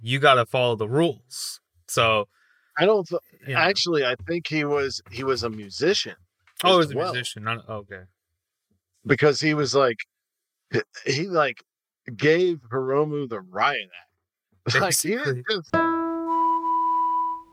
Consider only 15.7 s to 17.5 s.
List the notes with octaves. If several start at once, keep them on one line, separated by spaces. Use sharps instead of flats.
E4
B5
B5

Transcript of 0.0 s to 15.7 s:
you gotta follow the rules so I don't th- you know. actually. I think he was he was a musician. Oh, he as was a musician. Not oh, okay. because he was like he like gave Hiromu the riot act. Like he didn't just